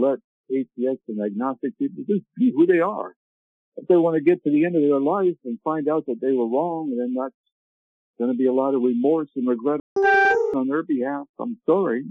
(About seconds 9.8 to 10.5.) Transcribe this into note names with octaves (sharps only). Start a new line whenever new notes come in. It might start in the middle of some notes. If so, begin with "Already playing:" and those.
G4
G#4 G5
G4
G#4
A#4
A4